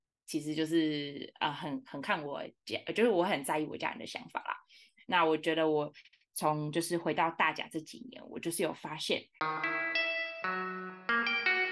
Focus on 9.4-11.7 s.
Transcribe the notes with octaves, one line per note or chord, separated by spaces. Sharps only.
D#3
E4
E5
F#3
A#3
G5
F#4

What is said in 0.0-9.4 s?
其实就是呃很很看我家，就是我很在意我家人的想法啦。那我觉得我从就是回到大甲这几年，我就是有发现，